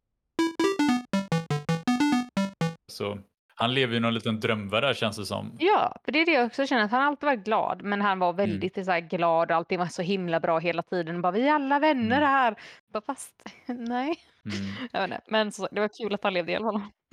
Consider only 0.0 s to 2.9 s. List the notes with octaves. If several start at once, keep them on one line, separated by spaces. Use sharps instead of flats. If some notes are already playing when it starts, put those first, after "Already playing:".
E4
E4
G4
D4
B3
G3
E3
D3
E3
B3
D4
B3
G3
E3